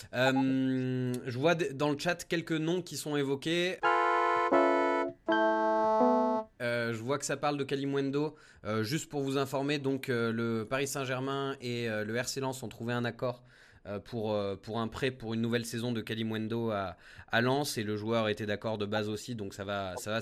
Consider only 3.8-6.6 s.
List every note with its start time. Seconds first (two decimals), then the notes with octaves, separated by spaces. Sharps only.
3.83 F4 A4 B4 G#5 F6
4.52 C#4 F4 A4 B4 E5
5.29 A3 E4 G6
6.00 B3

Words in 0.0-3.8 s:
Euh, je vois dans le chat quelques noms qui sont évoqués.